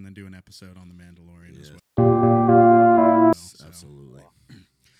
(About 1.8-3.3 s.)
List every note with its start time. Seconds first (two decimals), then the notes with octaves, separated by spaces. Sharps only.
1.98 A#2 G4
2.23 A#2
2.49 A#2 F4
2.73 A#2
2.98 A#2 E4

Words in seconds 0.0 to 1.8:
and then do an episode on the Mandalorian as well.